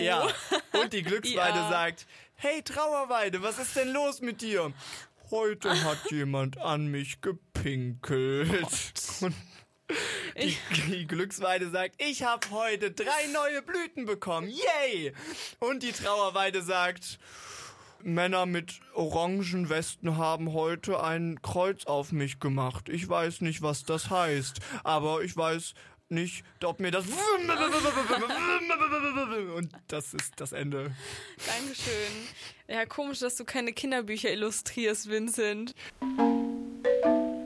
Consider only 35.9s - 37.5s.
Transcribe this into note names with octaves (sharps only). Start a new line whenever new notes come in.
C4
A#3 C#4 A#4 F5 G#5 A#5
B4 C#5
B3 D#4 E5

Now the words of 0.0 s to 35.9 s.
Ja, und die Glücksweide Ja. sagt, hey Trauerweide, was ist denn los mit dir? Heute hat jemand an mich gepinkelt. Und die, die Glücksweide sagt, ich habe heute drei neue Blüten bekommen. Yay! Und die Trauerweide sagt, Männer mit orangen Westen haben heute ein Kreuz auf mich gemacht. Ich weiß nicht, was das heißt, aber ich weiß nicht, ob mir das und das ist das Ende. Dankeschön. Ja, komisch, dass du keine Kinderbücher illustrierst, Vincent.